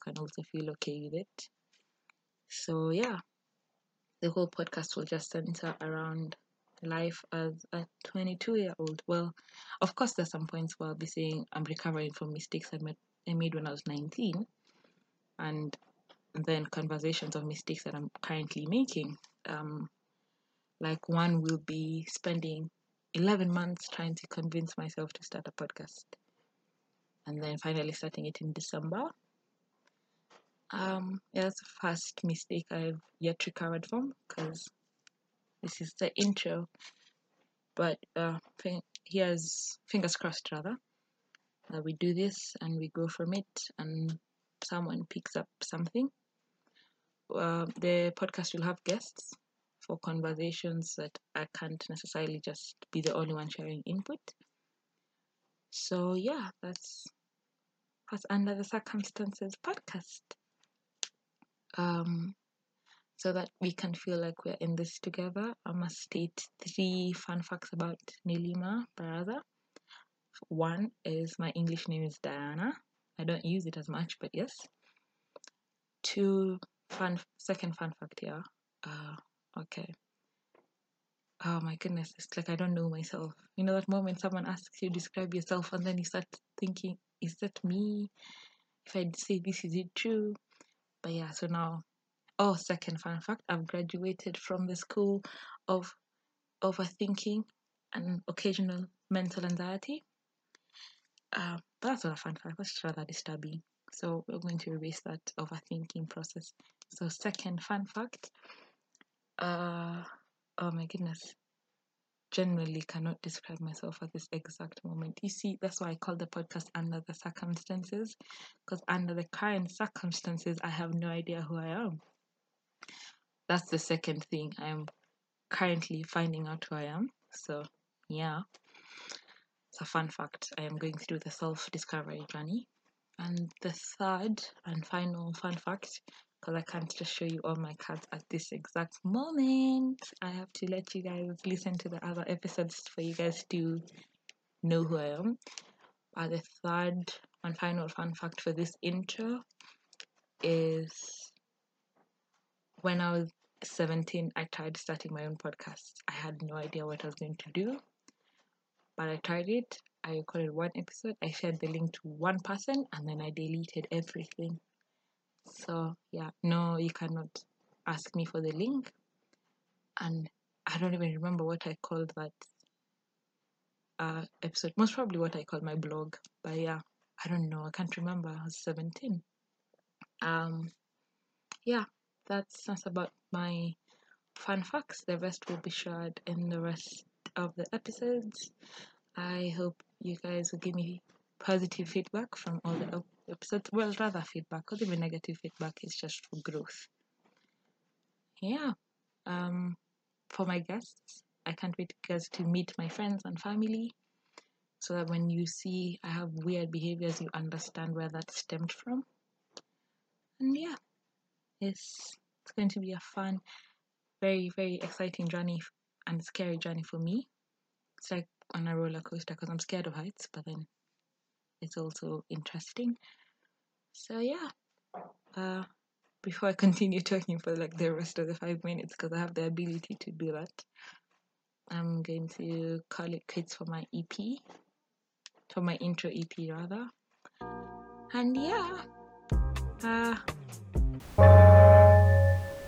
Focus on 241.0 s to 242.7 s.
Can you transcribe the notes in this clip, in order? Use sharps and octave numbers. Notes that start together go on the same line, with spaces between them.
F#2 G#3 C#5 A6